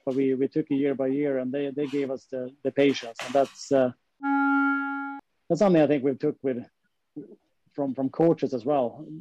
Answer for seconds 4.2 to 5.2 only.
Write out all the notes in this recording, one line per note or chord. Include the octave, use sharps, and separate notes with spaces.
C#4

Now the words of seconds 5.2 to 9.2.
that's something I think we took with from from coaches as well,